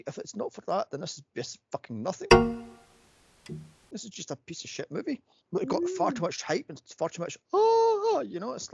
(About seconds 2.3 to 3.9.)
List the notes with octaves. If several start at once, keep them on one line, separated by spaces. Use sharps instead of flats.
A#3 F#4 F5 G5 A#5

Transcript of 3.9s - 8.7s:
This is just a piece of shit movie. But it got far too much hype and far too much, oh, you know, it's